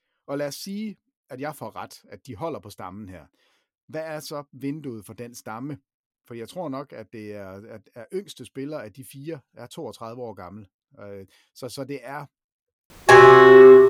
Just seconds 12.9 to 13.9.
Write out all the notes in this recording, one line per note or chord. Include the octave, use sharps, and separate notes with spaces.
C3 F#4 G#5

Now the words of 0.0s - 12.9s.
og lad os sige, at jeg får ret, at de holder på stammen her. Hvad er så vinduet for den stamme? For jeg tror nok, at det er, at er yngste spiller af de fire er 32 år gammel. Øh, så, så det er